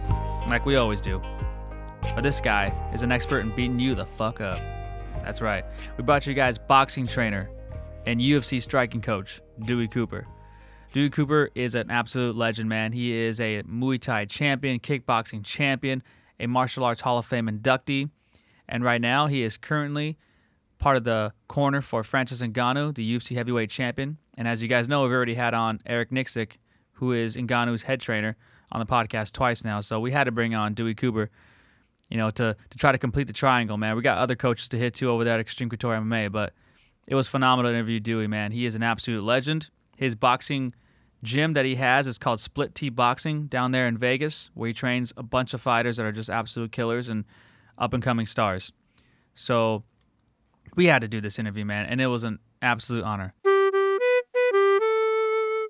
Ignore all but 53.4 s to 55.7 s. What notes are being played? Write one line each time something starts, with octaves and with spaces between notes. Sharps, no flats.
G4
G4
B4
B4
G4
A4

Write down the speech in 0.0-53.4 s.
like we always do. But this guy is an expert in beating you the fuck up. That's right. We brought you guys boxing trainer and UFC striking coach, Dewey Cooper. Dewey Cooper is an absolute legend, man. He is a Muay Thai champion, kickboxing champion, a martial arts Hall of Fame inductee, and right now he is currently part of the corner for Francis Ngannou, the UFC heavyweight champion. And as you guys know, we've already had on Eric Nicksick, who is Ngannou's head trainer, on the podcast twice now. So we had to bring on Dewey Cooper, you know, to to try to complete the triangle, man. We got other coaches to hit too over there at Extreme Couture MMA, but it was phenomenal to interview Dewey, man. He is an absolute legend. His boxing gym that he has is called Split T Boxing down there in Vegas, where he trains a bunch of fighters that are just absolute killers and up and coming stars. So we had to do this interview, man, and it was an absolute honor.